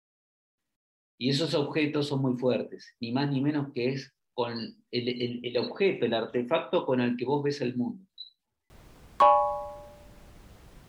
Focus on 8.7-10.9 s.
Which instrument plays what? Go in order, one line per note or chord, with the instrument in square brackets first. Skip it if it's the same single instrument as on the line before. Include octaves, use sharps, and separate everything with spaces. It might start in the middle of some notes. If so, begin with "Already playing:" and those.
[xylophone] D5 G#5 B5 C#6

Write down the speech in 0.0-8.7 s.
Y esos objetos son muy fuertes, ni más ni menos que es con el objeto, el artefacto con el que vos ves el mundo.